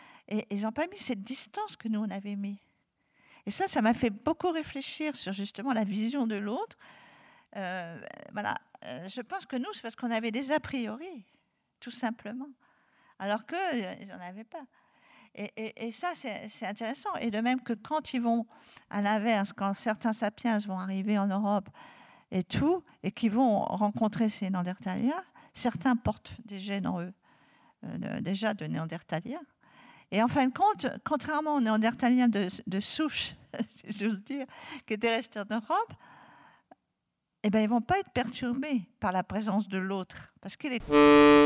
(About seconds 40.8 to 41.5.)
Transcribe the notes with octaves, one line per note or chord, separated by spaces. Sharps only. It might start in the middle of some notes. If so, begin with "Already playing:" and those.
D3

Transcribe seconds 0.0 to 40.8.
et ils n'ont pas mis cette distance que nous, on avait mis. Et ça, ça m'a fait beaucoup réfléchir sur justement la vision de l'autre. Euh, voilà. Euh, je pense que nous, c'est parce qu'on avait des a priori, tout simplement alors qu'ils euh, n'en avaient pas. Et, ça, c'est intéressant. Et de même que quand ils vont, à l'inverse, quand certains sapiens vont arriver en Europe et tout, et qu'ils vont rencontrer ces Néandertaliens, certains portent des gènes en eux, euh, déjà de Néandertaliens. Et en fin de compte, contrairement aux Néandertaliens de, souche, si j'ose dire, qui étaient restés en Europe, eh ben, ils vont pas être perturbés par la présence de l'autre, parce qu'ils les